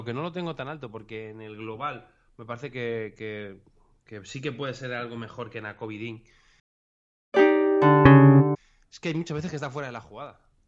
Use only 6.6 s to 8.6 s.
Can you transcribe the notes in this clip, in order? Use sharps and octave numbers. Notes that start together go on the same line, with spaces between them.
D#4 G4 D5
D3
C#3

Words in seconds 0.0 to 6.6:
que no lo tengo tan alto, porque en el global me parece que, sí que puede ser algo mejor que Nakovidin,